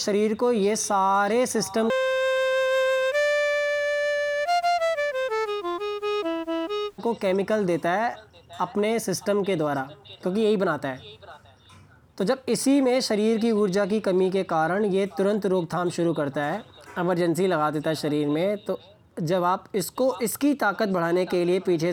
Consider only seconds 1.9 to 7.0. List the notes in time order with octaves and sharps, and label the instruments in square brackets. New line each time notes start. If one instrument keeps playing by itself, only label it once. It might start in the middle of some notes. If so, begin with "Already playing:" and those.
Already playing: [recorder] C5
D5
F5
F5
E5
D5
C5
A4
G#4
F4
G#4
G#4
E4
E4
G#4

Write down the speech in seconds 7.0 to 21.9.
को केमिकल देता है अपने सिस्टम के द्वारा, क्योंकि यही बनाता है। तो जब इसी में शरीर की ऊर्जा की कमी के कारण ये तुरंत रोकथाम शुरू करता है एमरजेंसी लगा देता है शरीर में तो जब आप इसको, इसकी ताकत बढ़ाने के लिए पीछे